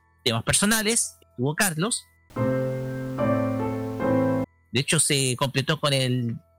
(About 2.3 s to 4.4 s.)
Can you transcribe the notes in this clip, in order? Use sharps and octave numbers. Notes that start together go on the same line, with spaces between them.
C3 A3 C4 C5
A2 A3 C4 D5
A4
A2 E3 A3 C4 C5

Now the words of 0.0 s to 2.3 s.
temas personales, estuvo Carlos,